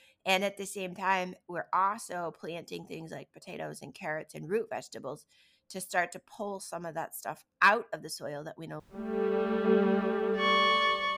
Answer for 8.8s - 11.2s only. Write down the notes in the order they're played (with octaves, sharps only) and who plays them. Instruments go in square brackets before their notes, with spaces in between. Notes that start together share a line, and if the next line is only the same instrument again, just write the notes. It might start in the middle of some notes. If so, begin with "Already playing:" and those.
[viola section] G3 A3
[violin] D5 C#6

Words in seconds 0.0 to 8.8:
and at the same time we're also planting things like potatoes and carrots and root vegetables to start to pull some of that stuff out of the soil that we no